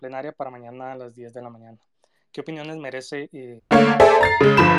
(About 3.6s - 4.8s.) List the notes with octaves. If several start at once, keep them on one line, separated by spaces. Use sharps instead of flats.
D3 A3 A#3 C#5 F5
G#4 A4 C5 D5 E5
A#5 A6 C7
C#3 G#3
G1 F3 B5 E7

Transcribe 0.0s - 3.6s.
plenaria para mañana a las 10 de la mañana. ¿Qué opiniones merece